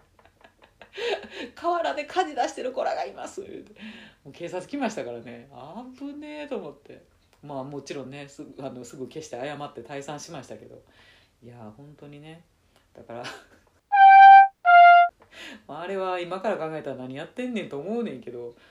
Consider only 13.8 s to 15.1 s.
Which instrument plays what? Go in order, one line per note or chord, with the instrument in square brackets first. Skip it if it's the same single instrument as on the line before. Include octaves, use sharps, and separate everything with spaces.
[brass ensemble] G5
F5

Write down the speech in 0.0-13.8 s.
河原で火事出してる子らがいます」言うて。もう警察来ましたからね。危ねえと思って。まあもちろんねすぐあのすぐ消して謝って退散しましたけど。いや本当にねだから